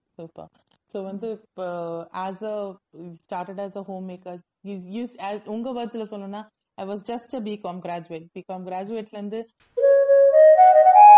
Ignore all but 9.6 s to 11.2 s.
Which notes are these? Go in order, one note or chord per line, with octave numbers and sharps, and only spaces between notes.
B4
C#5
C#5
D#5
F#5
D#5
F#5
G#5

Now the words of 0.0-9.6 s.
super so வந்து இப்போ as a started as a homemaker use உங்க வேர்ட்ஸ்ல சொல்லணும்னா I was just a BCom graduate BCom கிராஜுவேட்ல இருந்து